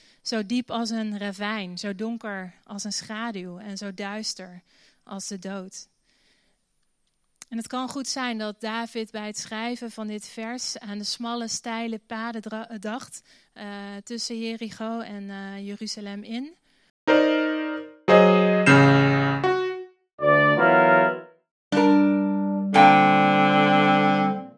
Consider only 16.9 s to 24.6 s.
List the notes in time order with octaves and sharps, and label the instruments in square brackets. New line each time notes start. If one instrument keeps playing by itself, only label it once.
[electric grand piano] D#4 A#4 C5 D5
F#3 G#4 C5 D#5
A1 C#3 F6 G6 C7 E7
F#4
[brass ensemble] D2 D5
E3 F#3 B3 E4 F4 A#4
[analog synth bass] G3 [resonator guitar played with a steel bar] D4 A#4
[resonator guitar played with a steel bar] A#2 G5 [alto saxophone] D3 [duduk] C4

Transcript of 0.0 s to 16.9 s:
zo diep als een ravijn, zo donker als een schaduw en zo duister als de dood. En het kan goed zijn dat David bij het schrijven van dit vers aan de smalle, steile paden dacht uh, tussen Jericho en uh, Jeruzalem in.